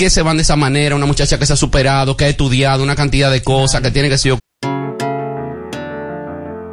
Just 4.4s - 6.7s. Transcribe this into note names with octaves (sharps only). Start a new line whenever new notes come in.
C#3 F#3
A3
C#3 A3
A3
E2
F#3
E2 D3
A3
F3
F2
A3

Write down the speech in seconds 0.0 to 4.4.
qué se van de esa manera, una muchacha que se ha superado, que ha estudiado una cantidad de cosas, que tiene que sé yo